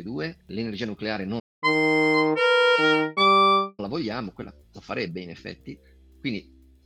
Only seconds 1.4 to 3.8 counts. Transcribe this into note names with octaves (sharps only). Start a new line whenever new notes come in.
D#3 C6
A#4 B4
D#3
G3 D6